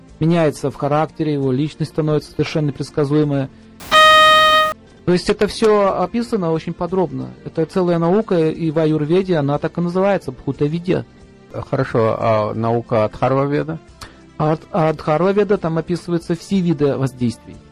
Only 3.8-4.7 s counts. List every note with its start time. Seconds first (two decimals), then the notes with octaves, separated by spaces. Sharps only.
3.93 D#5